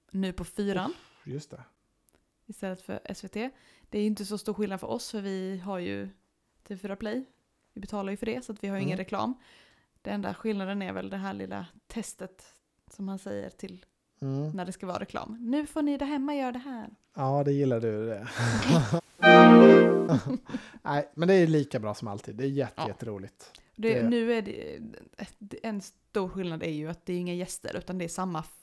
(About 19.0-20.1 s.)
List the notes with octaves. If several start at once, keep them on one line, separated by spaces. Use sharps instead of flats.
F3 A#3 D#4 D#5 G5
G4 C5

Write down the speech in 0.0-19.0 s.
Nu på fyran Just det. istället för SVT. Det är ju inte så stor skillnad för oss för vi har ju TV4 Play. Vi betalar ju för det så att vi har ju ingen Mm. reklam. Det enda skillnaden är väl det här lilla testet som man säger till Mm. när det ska vara reklam. Nu får ni där hemma göra det här. Ja, det gillar du det.